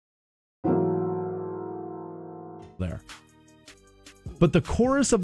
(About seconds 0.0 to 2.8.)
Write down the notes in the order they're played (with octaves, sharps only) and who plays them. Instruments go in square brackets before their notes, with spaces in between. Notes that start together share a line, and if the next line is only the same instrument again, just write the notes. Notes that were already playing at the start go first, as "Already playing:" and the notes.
[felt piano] G#2 E3 F#3 A3 A#3